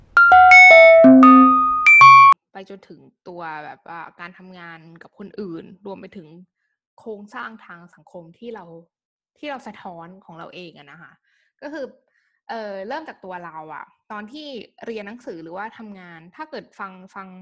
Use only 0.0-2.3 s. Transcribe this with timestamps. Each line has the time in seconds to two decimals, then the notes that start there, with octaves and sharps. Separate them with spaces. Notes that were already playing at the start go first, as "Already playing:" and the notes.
0.17 F6
0.32 F#5
0.51 C#7
0.71 E5
1.04 C4
1.23 D#6
1.86 D7
2.01 C#6